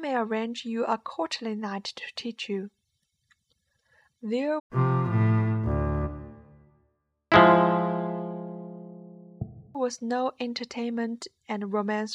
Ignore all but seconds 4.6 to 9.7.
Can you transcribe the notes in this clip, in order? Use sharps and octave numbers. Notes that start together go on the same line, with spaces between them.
C3 F3
A2
D2
F3 G#3 E4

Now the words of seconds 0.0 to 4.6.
may arrange you a courtly knight to teach you. There